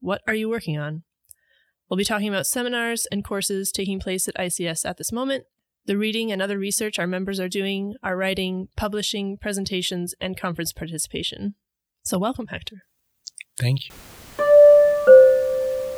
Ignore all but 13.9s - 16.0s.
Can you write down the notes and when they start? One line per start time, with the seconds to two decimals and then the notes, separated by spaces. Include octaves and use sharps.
14.39 D5
15.07 C5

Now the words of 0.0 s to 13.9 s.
What are you working on? We'll be talking about seminars and courses taking place at ICS at this moment, the reading and other research our members are doing, our writing, publishing, presentations, and conference participation. So welcome, Hector. Thank